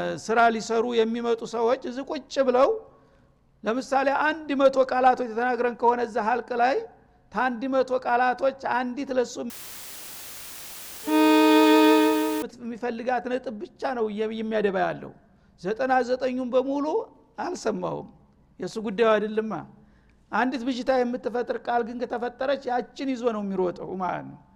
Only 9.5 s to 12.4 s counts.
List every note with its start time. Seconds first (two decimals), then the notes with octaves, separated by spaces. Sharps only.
11.08 D#4 A4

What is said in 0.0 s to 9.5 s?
ስራ ሊሰሩ የሚመጡ ሰዎች እዚህ ቁጭ ብለው ለምሳሌ አንድ መቶ ቃላቶች የተናግረን ከሆነ እዛ ሀልቅ ላይ ታንድ መቶ ቃላቶች አንዲት ለሱ